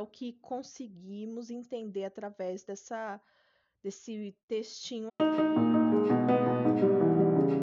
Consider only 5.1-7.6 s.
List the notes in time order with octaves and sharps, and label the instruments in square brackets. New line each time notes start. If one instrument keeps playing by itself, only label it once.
[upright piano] D#4
D#4
A#2
D#4
G#3
B2
B3
B2
G#2
G3
E3
G3
C#3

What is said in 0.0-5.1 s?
é o que conseguimos entender através dessa, desse textinho